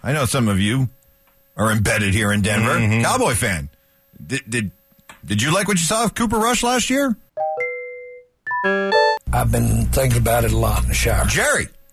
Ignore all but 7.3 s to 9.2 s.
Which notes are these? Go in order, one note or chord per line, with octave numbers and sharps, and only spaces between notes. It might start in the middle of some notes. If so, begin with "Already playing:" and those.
D#5 G5
B4 C7
B5 A6
G3 G#6
A4 B4 D5 A5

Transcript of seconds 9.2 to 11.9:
I've been thinking about it a lot in the shower. Jerry,